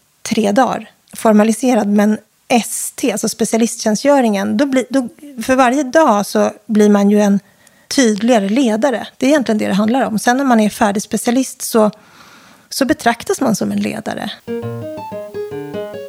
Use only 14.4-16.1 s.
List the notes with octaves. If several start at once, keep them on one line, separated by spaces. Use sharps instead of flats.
A#3
A#2
D#4
A5
G#3
G#4
D3
G#3
C#5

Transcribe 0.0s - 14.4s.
tre dagar. Formaliserad, men ST, alltså specialisttjänstgöringen, då blir, då, för varje dag så blir man ju en tydligare ledare. Det är egentligen det det handlar om. Sen när man är färdig specialist så, så betraktas man som en ledare.